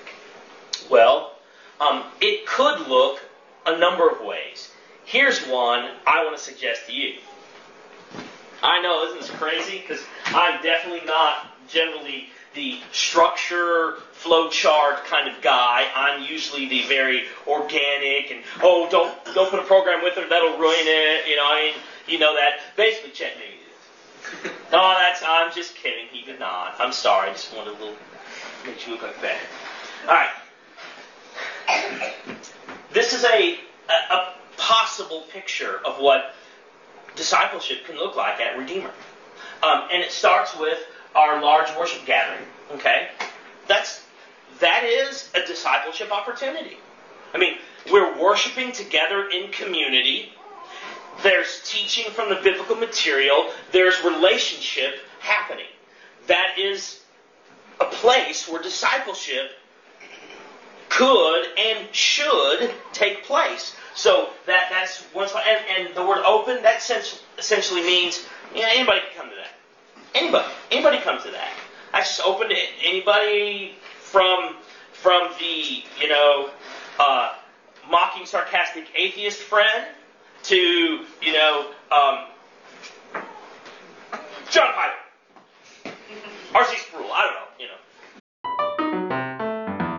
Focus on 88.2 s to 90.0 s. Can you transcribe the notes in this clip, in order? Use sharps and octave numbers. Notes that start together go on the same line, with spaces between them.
B5
D5
D#4
F#3
C3
A3
G2
E2